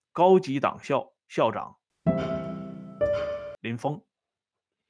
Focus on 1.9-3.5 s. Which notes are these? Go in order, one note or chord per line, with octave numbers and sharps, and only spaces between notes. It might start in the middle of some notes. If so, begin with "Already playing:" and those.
E3 G3 C4 E5
E5
D5